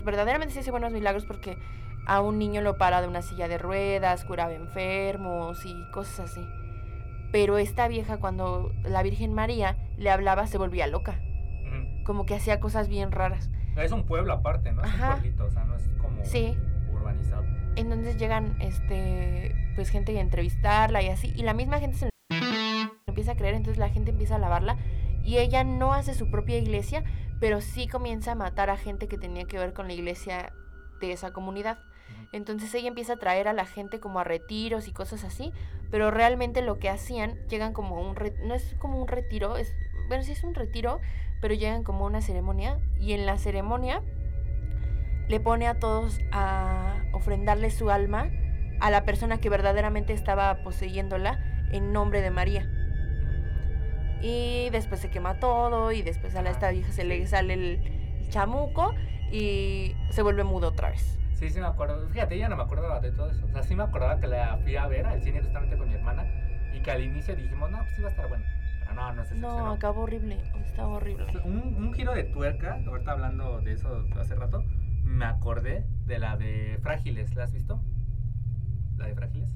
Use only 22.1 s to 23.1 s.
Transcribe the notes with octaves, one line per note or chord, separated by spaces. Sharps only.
E3
B3
A3